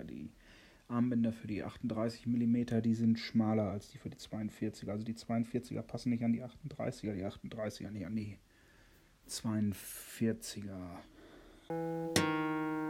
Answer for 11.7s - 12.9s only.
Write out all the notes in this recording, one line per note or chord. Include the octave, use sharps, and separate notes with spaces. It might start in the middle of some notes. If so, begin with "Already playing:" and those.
Already playing: E3
D#3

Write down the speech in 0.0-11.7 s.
Die Armbänder für die 38 mm, die sind schmaler als die für die 42er. Also die 42er passen nicht an die 38er, die 38er nicht an die 42er.